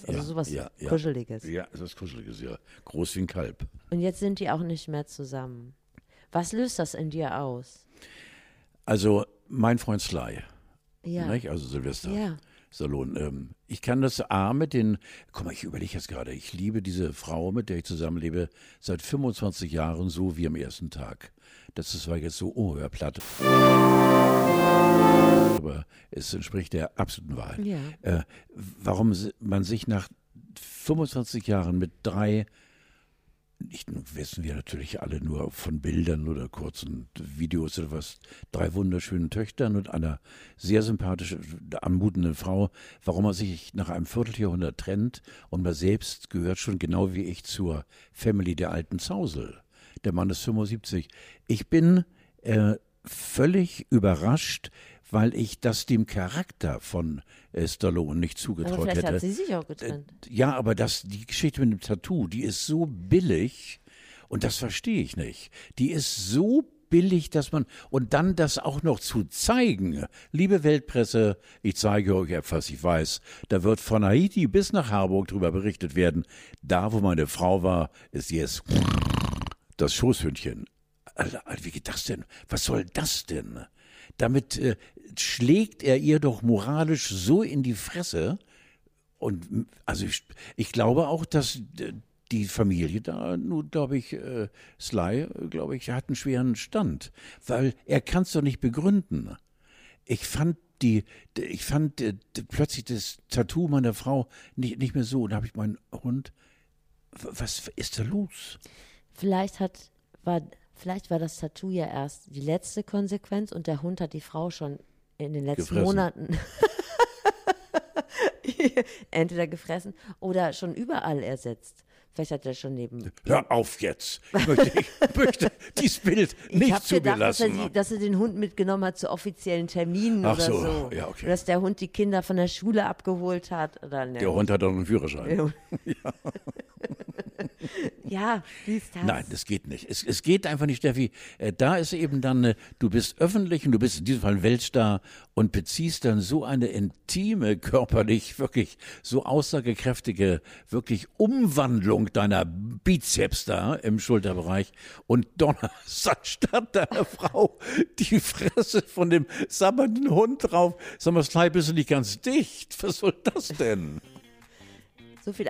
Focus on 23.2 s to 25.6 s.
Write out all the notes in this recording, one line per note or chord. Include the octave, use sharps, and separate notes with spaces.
C2 C3 F3 D5
D5
A1 A2 F3 C5
A4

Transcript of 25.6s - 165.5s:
aber es entspricht der absoluten Wahrheit. Ja. Äh, warum man sich nach 25 Jahren mit drei nicht nur wissen wir natürlich alle nur von Bildern oder kurzen Videos oder was, drei wunderschönen Töchtern und einer sehr sympathischen, anmutenden Frau, warum er sich nach einem Vierteljahrhundert trennt und man selbst gehört schon genau wie ich zur Family der alten Zausel. Der Mann ist 75. Ich bin äh, völlig überrascht, weil ich das dem Charakter von äh, Stallone nicht Aber zugetraut vielleicht hätte. hat sie sich auch getrennt. Ja, aber das, die Geschichte mit dem Tattoo, die ist so billig und das verstehe ich nicht. Die ist so billig, dass man, und dann das auch noch zu zeigen. Liebe Weltpresse, ich zeige euch etwas, ich weiß, da wird von Haiti bis nach Harburg drüber berichtet werden. Da, wo meine Frau war, ist jetzt das Schoßhündchen. Wie geht das denn? Was soll das denn? Damit äh, schlägt er ihr doch moralisch so in die Fresse, und also ich, ich glaube auch, dass äh, die Familie da, nun glaube ich, äh, Sly, glaube ich, hat einen schweren Stand, weil er kann es doch nicht begründen. Ich fand die, ich fand äh, plötzlich das Tattoo meiner Frau nicht, nicht mehr so. Und da habe ich meinen Hund, was ist da los? Vielleicht hat, war, vielleicht war das Tattoo ja erst die letzte Konsequenz und der Hund hat die Frau schon in den letzten Gefressen. Monaten entweder gefressen oder schon überall ersetzt. Vielleicht hat er schon neben. Hör auf jetzt. Ich möchte, ich möchte dieses Bild Ich nicht habe gedacht, dass er, dass er den Hund mitgenommen hat zu offiziellen Terminen Ach oder so, so. ja, okay. Oder dass der Hund die Kinder von der Schule abgeholt hat. Oder ne. Der Hund hat doch einen Führerschein. Ja, wie ist das? Nein, das geht nicht. Es, es geht einfach nicht, Steffi. Äh, Da ist eben dann, äh, du bist öffentlich und du bist in diesem Fall ein Weltstar und beziehst dann so eine intime, körperlich wirklich so aussagekräftige, wirklich Umwandlung deiner Bizeps da im Schulterbereich und donnerst anstatt deiner Frau die Fresse von dem sabbernden Hund drauf. Sag mal, Sly, bist du nicht ganz dicht? Was soll das denn? So viel